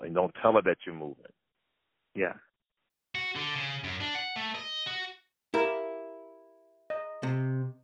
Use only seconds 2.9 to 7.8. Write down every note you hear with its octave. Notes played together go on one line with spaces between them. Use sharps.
F#4
D3
C#3
F#2
D4
F#5
A3
D#5
F#4
E4 G4 A#4
D#5
C3